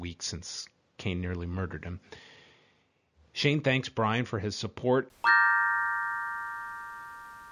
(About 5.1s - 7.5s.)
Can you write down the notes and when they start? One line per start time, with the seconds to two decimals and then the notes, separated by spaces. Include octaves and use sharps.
5.24 A#5 D6 F6 G6 A6 A#6